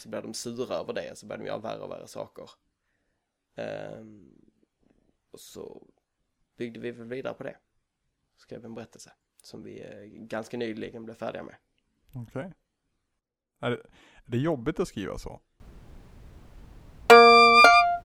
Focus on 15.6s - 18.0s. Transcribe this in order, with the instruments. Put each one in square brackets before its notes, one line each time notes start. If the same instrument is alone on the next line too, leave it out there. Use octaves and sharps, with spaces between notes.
[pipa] A#3 [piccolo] D6
[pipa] F5